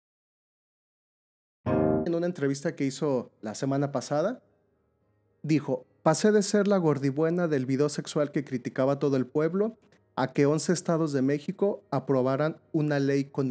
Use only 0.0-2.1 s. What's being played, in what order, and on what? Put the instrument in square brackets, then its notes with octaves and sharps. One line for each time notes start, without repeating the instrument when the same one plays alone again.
[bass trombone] D#2 [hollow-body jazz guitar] G#2 C3 F3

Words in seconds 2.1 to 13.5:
en una entrevista que hizo la semana pasada, dijo, pasé de ser la gordibuena del video sexual que criticaba todo el pueblo a que 11 estados de México aprobaran una ley con